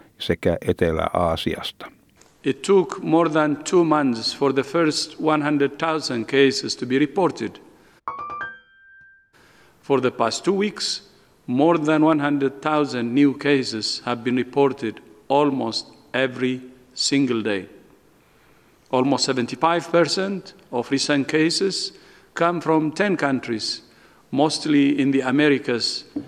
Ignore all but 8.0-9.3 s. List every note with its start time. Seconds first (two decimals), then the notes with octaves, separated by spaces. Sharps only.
8.08 C#6
8.19 D6
8.30 D6
8.41 G6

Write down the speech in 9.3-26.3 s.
For the past two weeks, more than 100,000 new cases have been reported almost every single day. Almost 75% of recent cases come from 10 countries, mostly in the Americas